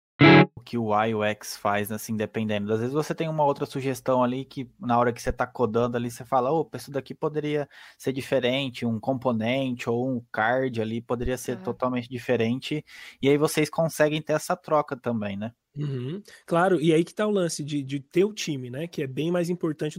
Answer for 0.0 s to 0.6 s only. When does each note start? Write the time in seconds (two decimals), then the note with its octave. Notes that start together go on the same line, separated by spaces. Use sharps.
0.21 D3
0.23 E4
0.26 G#4
0.29 F#3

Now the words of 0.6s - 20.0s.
que o UI e o X faz, assim, dependendo. Às vezes você tem uma outra sugestão ali que na hora que você está codando ali, você fala, opa, isso daqui poderia ser diferente, um componente ou um card ali poderia ser uhum. totalmente diferente. E aí vocês conseguem ter essa troca também, né? Uhum. Claro, e aí que tá o lance de, de ter o time, né? Que é bem mais importante